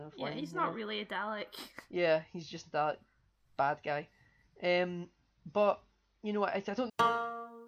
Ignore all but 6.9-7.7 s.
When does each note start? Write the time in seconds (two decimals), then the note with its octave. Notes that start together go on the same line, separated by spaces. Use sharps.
6.99 A#3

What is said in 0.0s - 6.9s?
of Yeah, line, he's not know? really a Dalek. Yeah, he's just a Dalek bad guy. Um, but you know, I, I don't